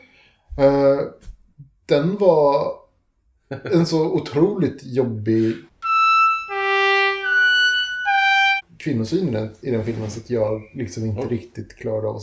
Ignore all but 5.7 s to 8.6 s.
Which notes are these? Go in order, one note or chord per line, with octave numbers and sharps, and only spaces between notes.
E6
G4
F#6
G5